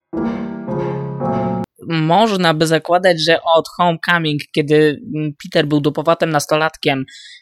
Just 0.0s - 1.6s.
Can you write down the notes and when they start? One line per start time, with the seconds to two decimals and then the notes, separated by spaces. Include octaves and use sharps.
0.13 E3 G3 A#3
0.67 C#3 F3 G#3
1.20 A#2 F#3 A3 C4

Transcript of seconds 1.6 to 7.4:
można by zakładać, że od Homecoming, kiedy Peter był dupowatym nastolatkiem,